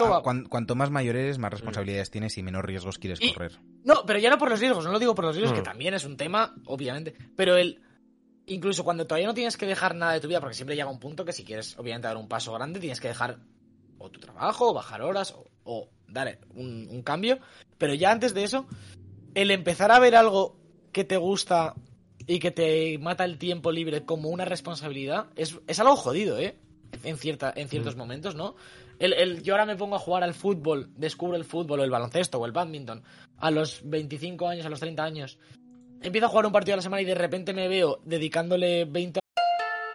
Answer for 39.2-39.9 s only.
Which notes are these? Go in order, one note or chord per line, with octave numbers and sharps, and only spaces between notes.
F5
A4